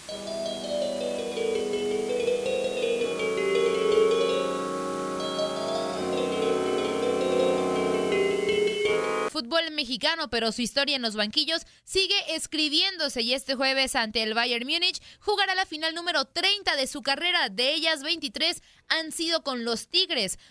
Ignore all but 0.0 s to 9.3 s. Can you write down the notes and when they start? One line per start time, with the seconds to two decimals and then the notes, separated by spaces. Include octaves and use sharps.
0.09 E2 B2 G3 B3 D#5
0.27 E5
0.46 D#5
0.64 D5
0.82 C#5
1.01 B4
1.18 A#4
1.32 A#4
1.37 A4
1.55 G#4
1.73 G#4
1.91 A4
2.09 B4
2.20 A#4
2.27 B4
2.46 C5
2.64 C5
2.77 B4
2.82 A#4
3.01 G#2 D#3 F#3 A#3 C#4 A#4
3.19 A4
3.37 G4
3.55 A#4
3.66 A4
3.74 G#4
3.92 A4
4.11 A#4
4.21 C#5
4.29 C5
5.20 D#5
5.39 D#5
5.56 E5
5.68 E5
5.75 F5
5.93 F#2 D#3 F#3 A3 C4 F5
6.13 C5
6.17 B4
6.32 A4
6.42 A#4
6.66 G#4
6.78 A#4
6.85 A4
7.03 B4
7.21 C5
7.32 B4
7.40 C5
7.58 B4
7.76 A4
7.94 G#4
8.12 G4
8.31 G#4
8.49 G#4
8.67 G#4
8.85 E3 G#3 C4 D#4 F#4 A4
9.04 A4